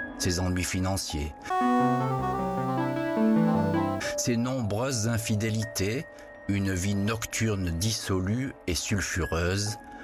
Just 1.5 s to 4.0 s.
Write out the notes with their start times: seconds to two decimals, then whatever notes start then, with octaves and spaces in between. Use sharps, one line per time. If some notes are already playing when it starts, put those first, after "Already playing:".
Already playing: F#4
1.61 B3
1.80 C3
2.00 C3 A4
2.10 G4
2.19 C2 F#4
2.32 G4
2.39 F#3
2.57 C3
2.67 C4
2.77 D4 E4
2.96 E4
3.17 A3
3.36 E3
3.47 C4
3.54 G2 D4
3.74 C4 E4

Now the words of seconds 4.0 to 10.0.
ses nombreuses infidélités, une vie nocturne dissolue et sulfureuse,